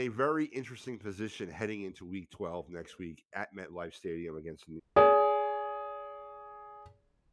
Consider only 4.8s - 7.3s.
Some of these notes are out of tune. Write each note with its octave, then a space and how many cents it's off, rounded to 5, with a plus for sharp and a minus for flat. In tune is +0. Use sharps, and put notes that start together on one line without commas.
G#4 +5 D5 -45